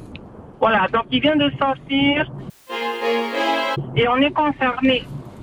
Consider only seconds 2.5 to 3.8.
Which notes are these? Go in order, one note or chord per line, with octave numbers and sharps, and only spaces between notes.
A#3 F4 G#4 C5
A#3 F4 G#4 A#4 C#5
C#4 E4 G#4 C5 E5